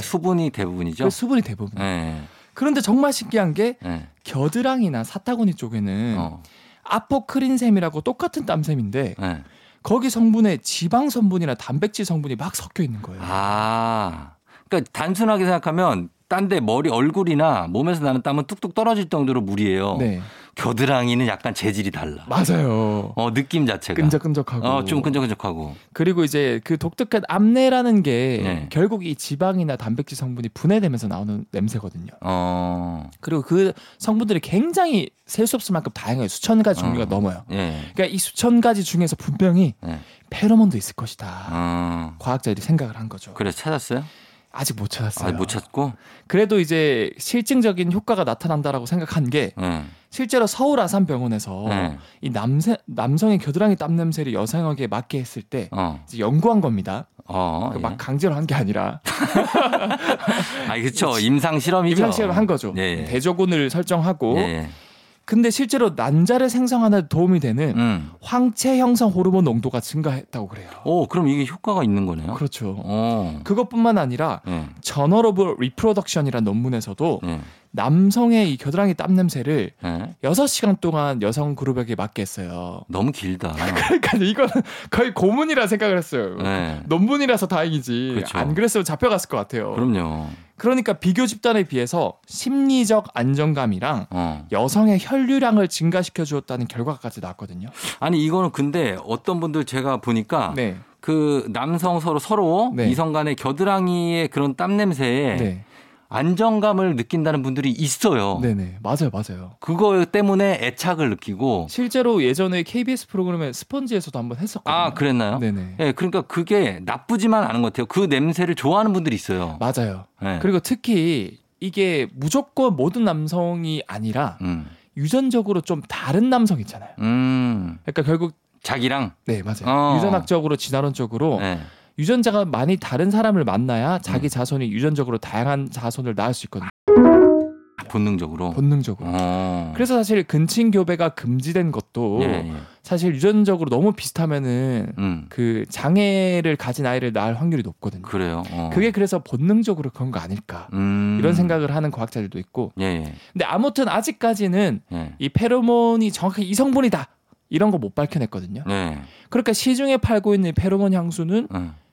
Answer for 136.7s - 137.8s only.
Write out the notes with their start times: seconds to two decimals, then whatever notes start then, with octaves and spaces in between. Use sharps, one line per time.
136.88 G#4
136.96 B3
137.04 E4
137.13 F#4
137.21 D#4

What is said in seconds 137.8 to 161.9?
아, 본능적으로. 본능적으로. 어. 그래서 사실 근친 교배가 금지된 것도 예, 예. 사실 유전적으로 너무 비슷하면은 음, 그 장애를 가진 아이를 낳을 확률이 높거든요. 그래요. 어. 그게 그래서 본능적으로 그런 거 아닐까 음. 이런 생각을 하는 과학자들도 있고 예, 예, 근데 아무튼 아직까지는 예. 이 페로몬이 정확히 이 성분이다 이런 거 못 밝혀냈거든요. 네. 그러니까 시중에 팔고 있는 페로몬 향수는 어.